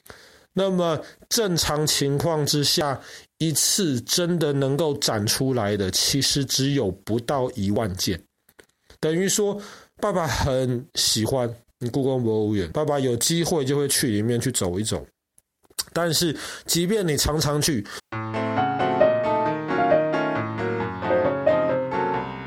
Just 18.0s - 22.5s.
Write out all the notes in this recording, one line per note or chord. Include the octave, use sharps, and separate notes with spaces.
A2
A3 C4
C#3 F#5
F3 A3 C4 F#4 F#5
A#2 D#5
A3 D#4 A4
D#3
F#3 A#3 C#4 F4
F5
D#3 D#5
A3 C#4 F4
A2
F#3 A#3
F#2
F3 A3 D#4 F#4
C5
C#3 C#5
F3 C4 D#4 D#5
C3 C5
F#3 A#3 C#4 A4
C2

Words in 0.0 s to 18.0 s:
那么正常情况之下，一次真的能够展出来的，其实只有不到一万件。等于说，爸爸很喜欢故宫博物院，爸爸有机会就会去里面去走一走。但是，即便你常常去，